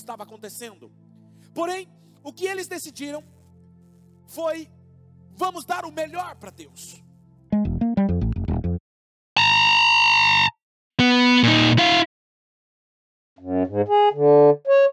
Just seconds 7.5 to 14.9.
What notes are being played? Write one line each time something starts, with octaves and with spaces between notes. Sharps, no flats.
G#3
E1
A#3
G3
F2
A1
F1
D#1
F2
A5 A#5
B3
A#2 D#4
E4 F5
F#2
G#2
G#4
D3
C#5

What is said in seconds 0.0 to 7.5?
estava acontecendo. Porém, o que eles decidiram foi Vamos dar o melhor para Deus.